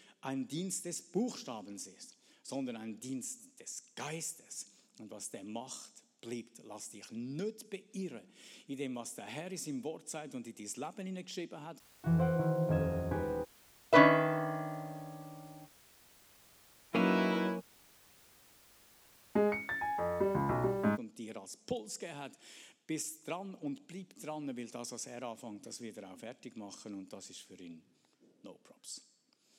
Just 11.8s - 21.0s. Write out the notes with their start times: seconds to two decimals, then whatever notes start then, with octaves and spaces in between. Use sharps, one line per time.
12.04 F2 E3 F#4
12.18 E4 C5 F#5 D7
12.39 D#3 E4
12.68 D#1 F2 D#5 G#6 E7
13.11 G#3 D#4 F#4 G4 B4 G#5
13.93 D#3 C#4 D4 B4 E5
16.95 F#3 A#3 C#4 D#4 E4 B4
19.35 G#3
19.52 C#7
19.69 A6
19.81 G#5
19.98 F2
20.20 G3
20.35 C#2
20.49 B1
20.64 G3
20.84 G#2